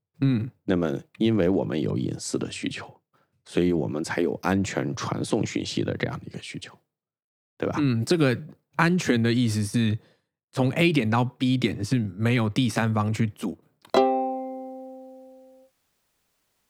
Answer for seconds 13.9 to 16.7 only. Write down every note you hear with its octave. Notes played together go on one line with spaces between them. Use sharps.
C4 G4 E5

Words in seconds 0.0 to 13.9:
嗯那么，因为我们有隐私的需求，所以我们才有安全传送讯息的这样的一个需求，对吧？嗯，这个安全的意思是 从 A 点到 B 点是没有第三方去阻